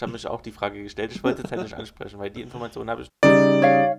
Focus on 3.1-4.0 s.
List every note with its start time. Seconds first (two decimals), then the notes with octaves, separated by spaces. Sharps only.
3.23 C#3 G3 D#4 D5
3.62 C#5 F5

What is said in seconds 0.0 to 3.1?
habe mich auch die Frage gestellt. Ich wollte es halt nicht ansprechen, weil die Information habe ich